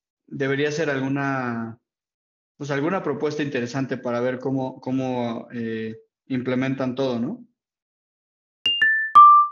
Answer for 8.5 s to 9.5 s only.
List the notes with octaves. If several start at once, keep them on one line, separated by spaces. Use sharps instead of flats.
F7
A6
D6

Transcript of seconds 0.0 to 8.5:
debería ser alguna pues alguna propuesta interesante para ver cómo, cómo eh, implementan todo, ¿no?